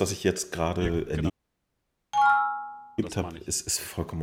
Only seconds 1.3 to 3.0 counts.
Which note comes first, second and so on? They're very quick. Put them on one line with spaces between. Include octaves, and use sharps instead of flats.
G#5 C#6 F6 B5 E6